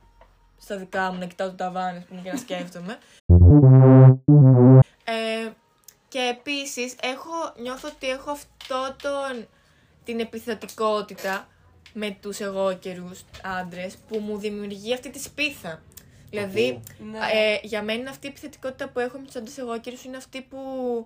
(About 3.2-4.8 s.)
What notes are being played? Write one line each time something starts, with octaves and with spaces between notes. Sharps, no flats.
F2
F2
D3
C3
D3
C3
B2
C3